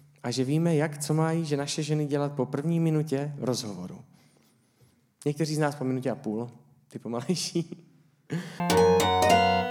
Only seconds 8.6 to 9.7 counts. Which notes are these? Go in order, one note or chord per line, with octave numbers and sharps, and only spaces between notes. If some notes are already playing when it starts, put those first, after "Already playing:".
Already playing: F3
F#2
G#5
F#2 F#5
D#5
B3 F5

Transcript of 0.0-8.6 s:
a že víme, jak, co mají, že naše ženy dělat po první minutě rozhovoru. Někteří z nás po minutě a půl, ty pomalejší.